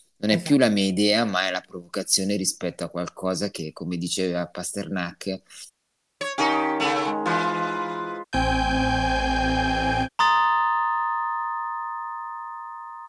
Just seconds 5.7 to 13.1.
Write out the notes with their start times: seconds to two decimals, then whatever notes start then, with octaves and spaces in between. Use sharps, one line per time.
6.21 C#5
6.38 D#3 C#4 D#4 G4 F5
6.80 C#3 A3
7.05 G#3
7.26 E3 F4 B4 C5
8.33 A1 C4 G5 G#5 G6
10.19 A#5 C6 D#6 A6